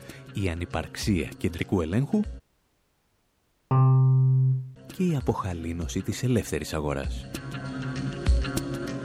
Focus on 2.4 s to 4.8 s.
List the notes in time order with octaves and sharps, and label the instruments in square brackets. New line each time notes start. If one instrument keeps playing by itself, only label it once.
[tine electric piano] C3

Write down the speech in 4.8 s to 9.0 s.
και η αποχαλήνωση της ελεύθερης αγοράς.